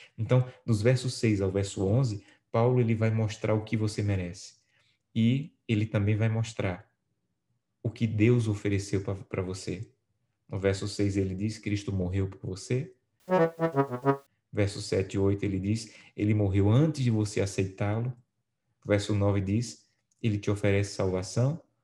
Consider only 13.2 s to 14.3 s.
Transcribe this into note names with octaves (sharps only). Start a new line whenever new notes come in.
F#3
E3
E3
C#3
B2
C#3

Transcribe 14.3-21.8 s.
Verso 7 e 8 ele diz: Ele morreu antes de você aceitá-lo. Verso 9 diz: Ele te oferece salvação.